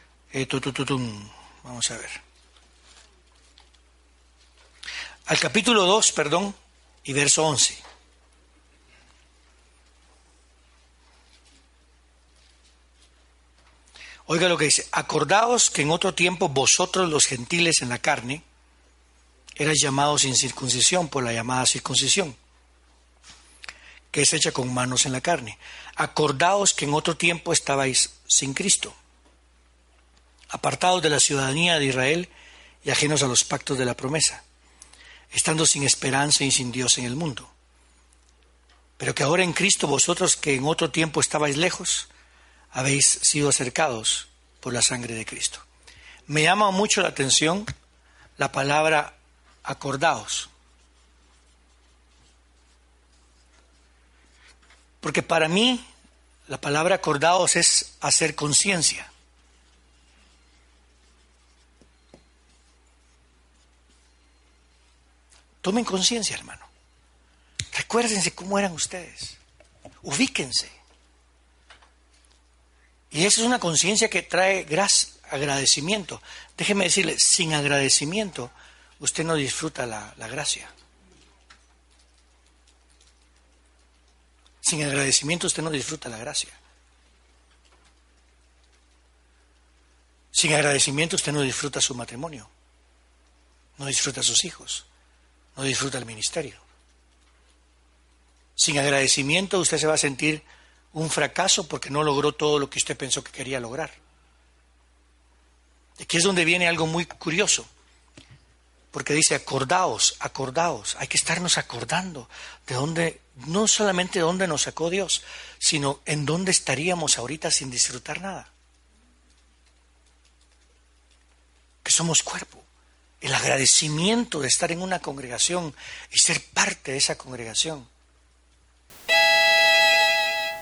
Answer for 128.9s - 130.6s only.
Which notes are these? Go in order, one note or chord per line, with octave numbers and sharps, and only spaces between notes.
E5 G#5